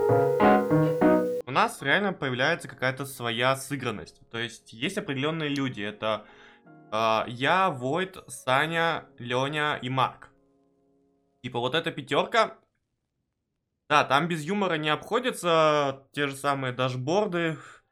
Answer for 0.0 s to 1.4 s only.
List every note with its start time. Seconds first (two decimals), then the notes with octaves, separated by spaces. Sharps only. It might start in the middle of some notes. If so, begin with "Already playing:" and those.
Already playing: G#4 A#4
0.09 C#3 B4
0.40 G#3 C#4 F#4
0.70 D#3 B4
0.86 B4
1.01 F#3 B3 D#4 B4
1.18 B4